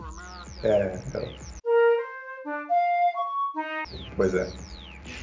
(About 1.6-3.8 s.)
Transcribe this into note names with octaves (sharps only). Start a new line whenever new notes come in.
A#4
C5
D4
F5
C#6
D#4